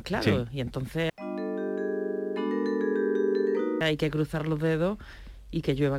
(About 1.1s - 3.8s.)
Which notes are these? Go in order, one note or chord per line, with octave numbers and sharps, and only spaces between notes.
G3 B3 D4 F4 D#5
A4
G4
G#4
G#3 B3 D4 F#4 A4
A#4
A4
G#4
G4
G4
A4
A#4
A#3 D#4 F#4 B4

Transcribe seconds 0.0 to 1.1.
claro. Sí. Y entonces